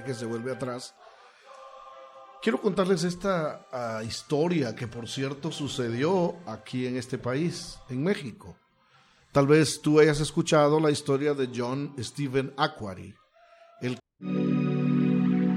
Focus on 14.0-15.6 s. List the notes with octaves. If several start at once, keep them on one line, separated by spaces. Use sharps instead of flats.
D3 F#3 B3 D#6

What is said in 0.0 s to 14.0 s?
que se vuelve atrás, quiero contarles esta uh, historia que por cierto sucedió aquí en este país, en México. Tal vez tú hayas escuchado la historia de John Stephen Aquari, el